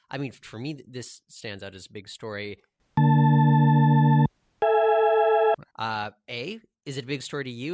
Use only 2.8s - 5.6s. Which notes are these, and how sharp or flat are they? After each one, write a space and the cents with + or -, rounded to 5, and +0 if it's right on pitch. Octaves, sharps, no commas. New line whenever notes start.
D3 +0 A#3 +0 A5 +0
A4 +0 E5 +15 G#5 +0